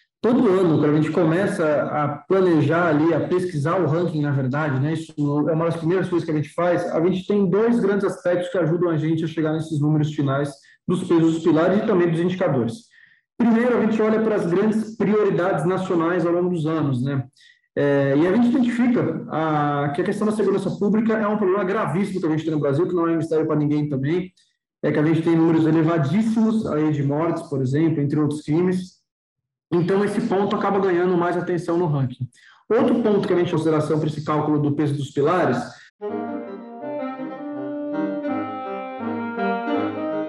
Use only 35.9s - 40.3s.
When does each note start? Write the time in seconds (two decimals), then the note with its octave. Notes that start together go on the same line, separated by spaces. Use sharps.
36.01 G#3
36.09 G#2 A#3
36.26 D4
36.33 C4
36.45 G3
36.56 A#3
36.81 C3 D4
36.99 C4
37.18 D#3 G3 C4
37.29 C4
37.37 D4
37.54 C3
37.91 D#3 G3
38.22 D4
38.28 G#2 C4
38.64 G3
39.00 G#2 A#3
39.36 G3 A#3
39.67 D4
39.73 G#2 C4
39.97 D#4
40.10 D#3 G#3